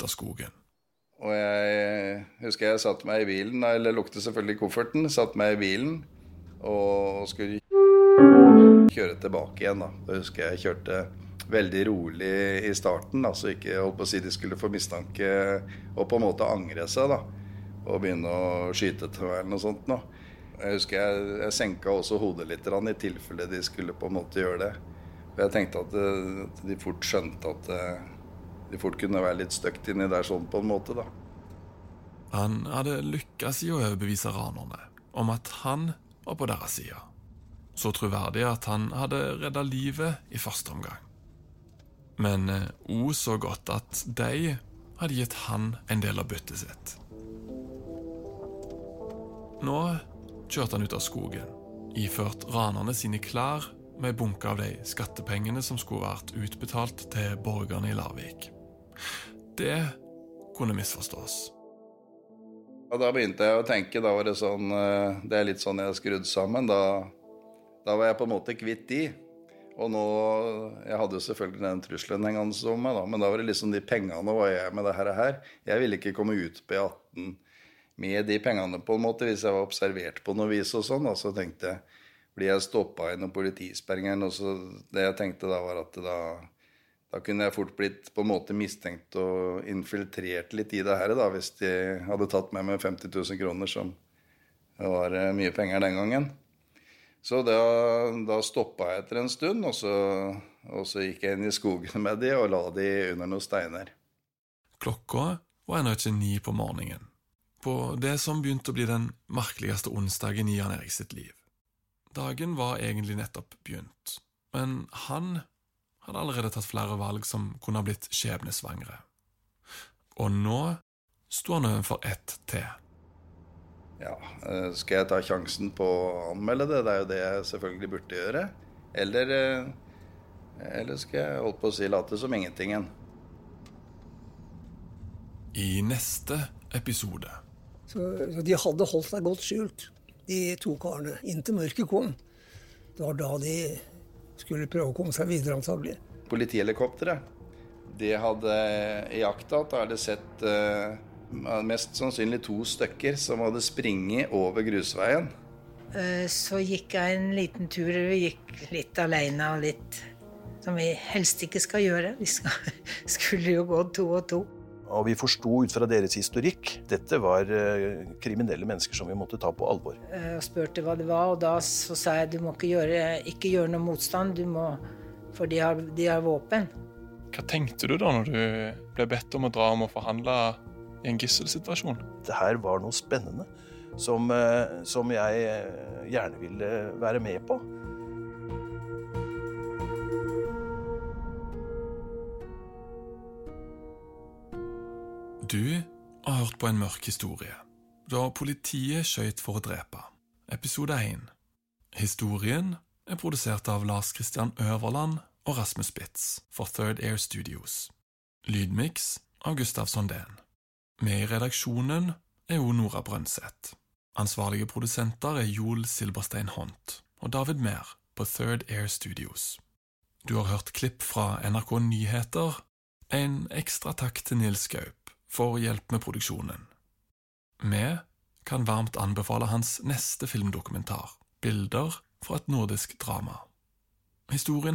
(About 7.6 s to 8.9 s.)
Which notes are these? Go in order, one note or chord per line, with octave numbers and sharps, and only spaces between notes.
G4
C#4
B3
A3 A4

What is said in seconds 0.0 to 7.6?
av skogen. Og jeg husker jeg satte meg i bilen, eller lukte selvfølgelig kofferten, satte meg i bilen og skulle